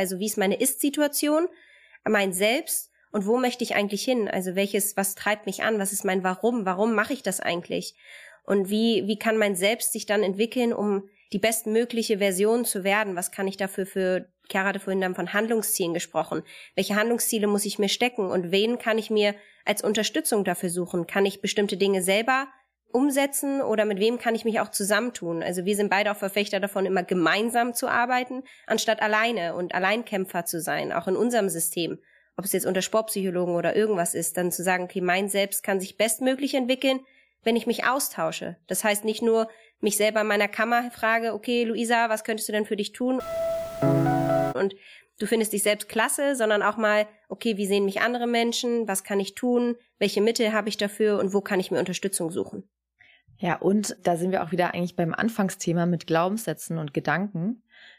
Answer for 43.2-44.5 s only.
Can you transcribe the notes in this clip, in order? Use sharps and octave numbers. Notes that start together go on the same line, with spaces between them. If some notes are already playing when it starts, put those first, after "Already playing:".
Already playing: E5
C#3 E3 E5
F#5
E5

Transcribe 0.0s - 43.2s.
Also wie ist meine Ist-Situation, mein Selbst und wo möchte ich eigentlich hin? Also welches, was treibt mich an? Was ist mein Warum? Warum mache ich das eigentlich? Und wie, wie kann mein Selbst sich dann entwickeln, um die bestmögliche Version zu werden? Was kann ich dafür für Chiara hatte vorhin dann von Handlungszielen gesprochen. Welche Handlungsziele muss ich mir stecken und wen kann ich mir als Unterstützung dafür suchen? Kann ich bestimmte Dinge selber umsetzen oder mit wem kann ich mich auch zusammentun? Also wir sind beide auch Verfechter davon, immer gemeinsam zu arbeiten, anstatt alleine und Alleinkämpfer zu sein, auch in unserem System. Ob es jetzt unter Sportpsychologen oder irgendwas ist, dann zu sagen, okay, mein Selbst kann sich bestmöglich entwickeln, wenn ich mich austausche. Das heißt nicht nur mich selber in meiner Kammer frage, okay, Luisa, was könntest du denn für dich tun?